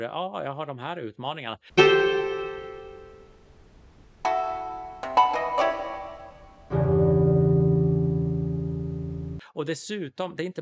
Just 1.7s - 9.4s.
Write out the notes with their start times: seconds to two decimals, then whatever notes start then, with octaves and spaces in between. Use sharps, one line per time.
1.78 G4 A4 C5 G5
4.25 E4 F#4 A4
5.03 C3
5.17 F#5 A5 B5
5.33 E3 D#5
5.58 E4 G4 C#5 D5
6.70 G1 E2 G2 C#3 E3